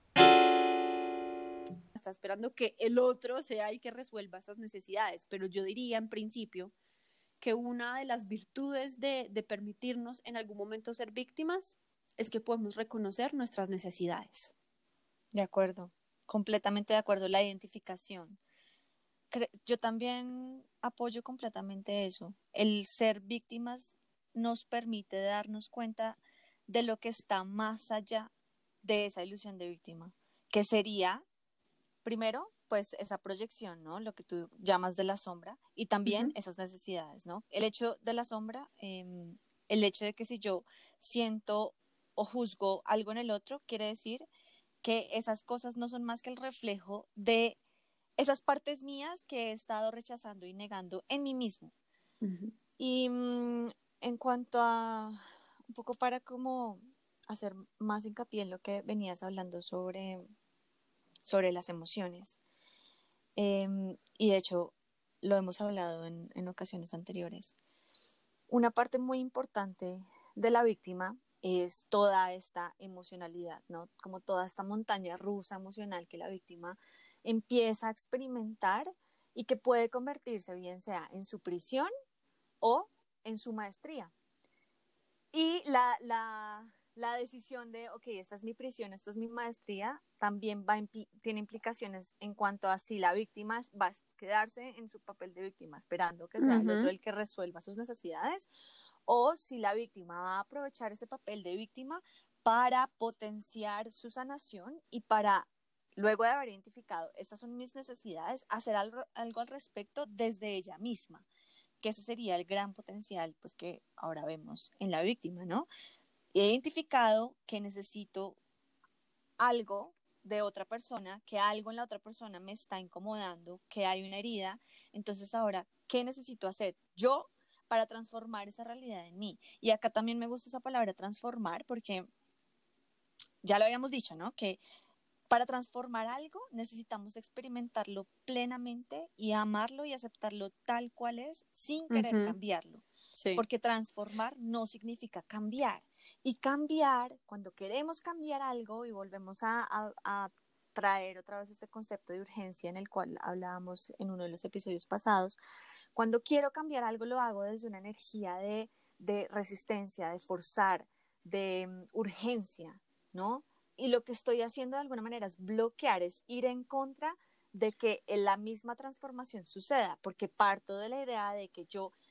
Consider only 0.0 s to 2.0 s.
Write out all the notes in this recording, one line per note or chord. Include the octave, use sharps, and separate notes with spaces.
C#4 D4 F4 F#4 G#4 A4